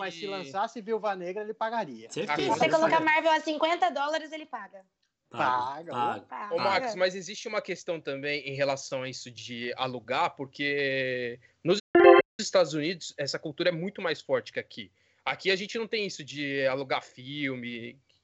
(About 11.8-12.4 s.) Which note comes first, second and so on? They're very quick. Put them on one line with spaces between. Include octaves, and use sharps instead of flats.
F4 G4 C5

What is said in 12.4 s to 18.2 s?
Estados Unidos essa cultura é muito mais forte que aqui. Aqui a gente não tem isso de alugar filme,